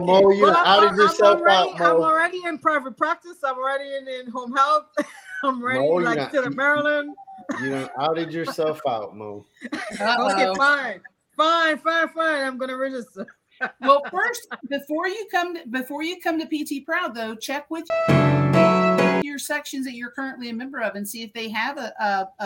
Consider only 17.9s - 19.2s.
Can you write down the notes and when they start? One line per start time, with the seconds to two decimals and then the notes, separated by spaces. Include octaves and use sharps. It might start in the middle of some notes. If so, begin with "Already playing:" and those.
Already playing: E5
18.08 F#2 C#3 E3 A3 D4
18.53 F#3 A3 E4 B4 E5
18.98 F#3 C#4 G#4 B4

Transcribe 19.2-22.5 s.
your sections that you're currently a member of and see if they have a, a,